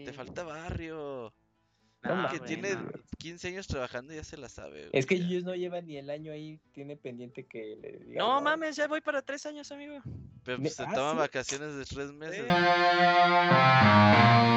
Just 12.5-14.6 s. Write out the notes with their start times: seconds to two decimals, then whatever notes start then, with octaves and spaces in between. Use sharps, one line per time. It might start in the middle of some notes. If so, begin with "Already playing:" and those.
Already playing: F3
13.51 C3
13.81 G#2
14.13 A#2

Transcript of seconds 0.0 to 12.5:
Te falta barrio. No, que tiene no. 15 años trabajando y ya se la sabe. güey, Es que ellos no llevan ni el año ahí. Tiene pendiente que le digan. No mames, ya voy para tres años, amigo. Pero pues se Ah, toman ¿sí? vacaciones de tres meses,